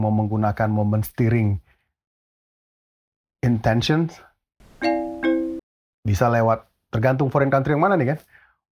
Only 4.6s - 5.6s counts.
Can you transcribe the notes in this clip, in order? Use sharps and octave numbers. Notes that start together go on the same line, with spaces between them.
C4 E4 D5 F5 G#5
C4 E4 C5